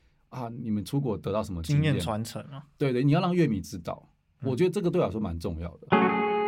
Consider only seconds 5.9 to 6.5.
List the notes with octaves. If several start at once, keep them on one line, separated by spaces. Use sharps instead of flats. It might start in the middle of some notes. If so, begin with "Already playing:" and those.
F#3 A3 C#4 G#4
F#4
G#4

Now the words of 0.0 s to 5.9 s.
啊，你们出国得到什么经验传承啊？对对，你要让乐迷知道。我觉得这个对我来说蛮重要的。